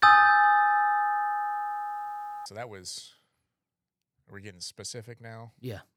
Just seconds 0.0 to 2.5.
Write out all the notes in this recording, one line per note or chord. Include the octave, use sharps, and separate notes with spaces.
G#5 D#6 E6 G6 A6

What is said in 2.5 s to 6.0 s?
So that was. Are we getting specific now? Yeah.